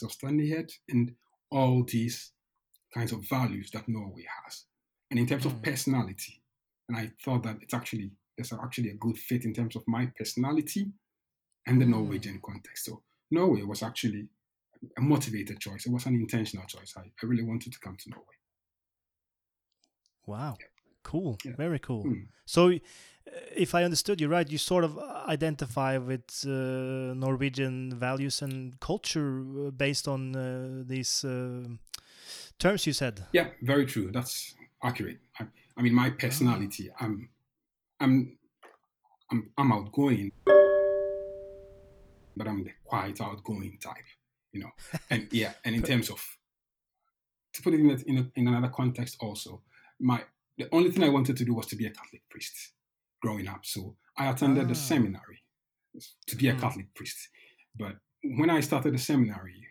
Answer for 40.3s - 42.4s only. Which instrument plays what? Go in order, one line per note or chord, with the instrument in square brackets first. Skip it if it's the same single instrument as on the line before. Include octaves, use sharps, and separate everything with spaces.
[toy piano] G4 D5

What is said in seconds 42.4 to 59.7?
but I'm the quiet, outgoing type. You know, and yeah, and in terms of to put it in, a, in, a, in another context, also, my the only thing I wanted to do was to be a Catholic priest growing up. So I attended ah. the seminary to be a mm. Catholic priest. But when I started the seminary,